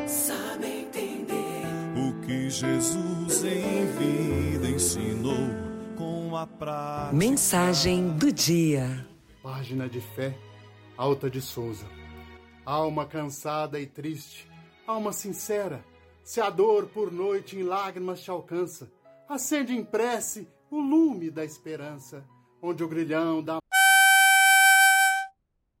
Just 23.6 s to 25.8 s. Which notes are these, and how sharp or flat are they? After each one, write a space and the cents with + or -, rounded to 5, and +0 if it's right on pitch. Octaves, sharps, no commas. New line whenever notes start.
G5 -25